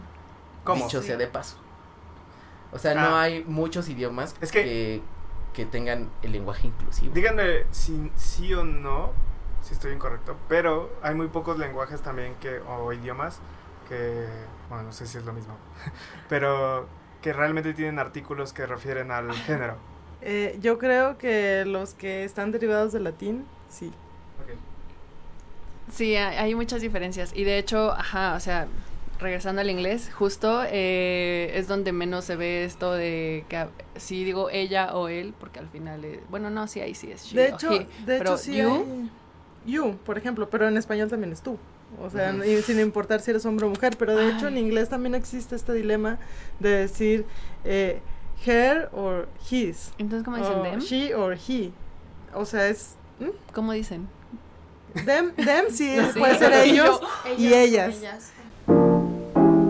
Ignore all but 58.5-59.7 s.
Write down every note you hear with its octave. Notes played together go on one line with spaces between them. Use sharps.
C#3 F3 A#3 D4
E3 G#3 C#4 E4 G4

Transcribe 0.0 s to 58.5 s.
¿Cómo? dicho Sí. sea de paso. O sea, no Ah. hay muchos idiomas Es que- que, que tengan el lenguaje inclusivo. Díganme si sí o no, si estoy incorrecto, pero hay muy pocos lenguajes también que, o idiomas que, bueno, no sé si es lo mismo, pero que realmente tienen artículos que refieren al género. Eh, yo creo que los que están derivados del latín, sí. Sí, hay, hay muchas diferencias. Y de hecho, ajá, o sea, regresando al inglés, justo eh, es donde menos se ve esto de que si digo ella o él, porque al final, es- bueno, no, sí, ahí sí es she De o hecho, he, de pero hecho sí you, hay you, por ejemplo, pero en español también es tú. O sea, y sin importar si eres hombre o mujer, pero de hecho en inglés también existe este dilema de decir eh, her or his. entonces, ¿cómo dicen o them? She or he. O sea, es ¿Cómo dicen? them, them sí, Sí. puede ser Y ellos, yo, Y ellas.